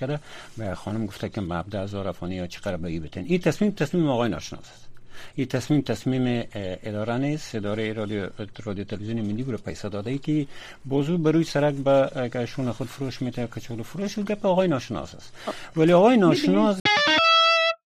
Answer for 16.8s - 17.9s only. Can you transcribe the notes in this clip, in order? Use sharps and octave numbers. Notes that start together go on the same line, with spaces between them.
G#4
D5
D#4
E5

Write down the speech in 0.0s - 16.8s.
کرده به خانم گفته که مبدا هزار افغانی یا چقدر به بتین. این تصمیم تصمیم آقای ناشناس است. این تصمیم تصمیم اداره نیست اداره رادیو رادیو تلویزیون ملی برای پیسه داده ای که بازو بروی سرک به شون خود فروش میته کچولو فروش و گپ آقای ناشناس است. ولی آقای ناشناس